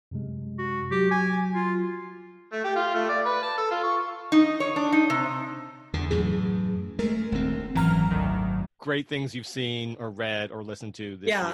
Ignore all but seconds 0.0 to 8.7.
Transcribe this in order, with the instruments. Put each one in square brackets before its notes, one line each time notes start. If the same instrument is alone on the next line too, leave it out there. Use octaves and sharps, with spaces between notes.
[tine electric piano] F#2 C3 G#3
[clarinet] F#4
[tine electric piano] F#3 F#4 [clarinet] G4
[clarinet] G#5
F4
[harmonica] A3
G4
F4
A3
D5
B4
A5
A4
F4
C#6
[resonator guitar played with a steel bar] D#4
C#5
D4
D#4
C3
[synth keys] E2 [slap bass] D3
[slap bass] F#2 A2 E3 [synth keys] G#4
[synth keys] G#3 A#4 [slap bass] A3
[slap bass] D#1 D2 C4
[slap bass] G#1 F#2 [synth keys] E3 A#5 F6
[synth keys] D2 D#3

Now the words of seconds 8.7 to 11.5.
great things you've seen or read or listened to this yeah.